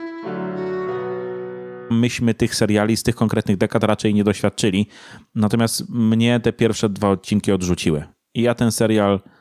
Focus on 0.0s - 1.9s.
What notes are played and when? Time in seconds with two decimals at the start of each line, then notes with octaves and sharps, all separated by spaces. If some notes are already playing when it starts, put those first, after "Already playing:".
Already playing: E4
0.23 F#2 D3 F#3 A3
0.55 F#4
0.87 B2 F#3 B3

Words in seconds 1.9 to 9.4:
Myśmy tych seriali z tych konkretnych dekad raczej nie doświadczyli. Natomiast mnie te pierwsze dwa odcinki odrzuciły. I ja ten serial